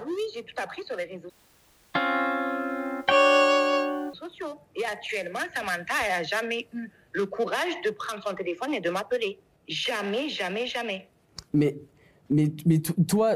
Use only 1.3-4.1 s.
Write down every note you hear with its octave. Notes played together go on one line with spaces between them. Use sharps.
C4 C#4 F4
D4 F#4 C#5 G5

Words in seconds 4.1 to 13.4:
sociaux. Et actuellement, Samantha, elle a jamais eu le courage de prendre son téléphone et de m'appeler. Jamais, jamais, jamais. Mais, mais, mais to- toi,